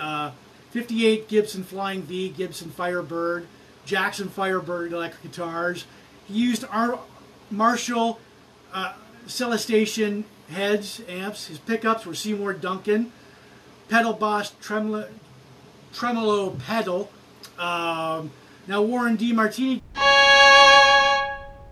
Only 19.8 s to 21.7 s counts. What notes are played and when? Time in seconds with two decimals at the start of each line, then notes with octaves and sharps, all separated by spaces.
19.99 C#5 G#5